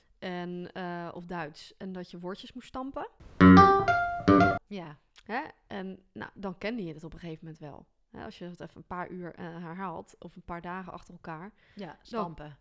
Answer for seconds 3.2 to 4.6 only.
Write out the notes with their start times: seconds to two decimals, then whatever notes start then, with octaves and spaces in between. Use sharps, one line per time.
3.41 F#2
3.57 G4
3.88 F5
4.28 G2
4.40 F5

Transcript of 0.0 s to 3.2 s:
En, eh, of Duits. En dat je woordjes moest stampen.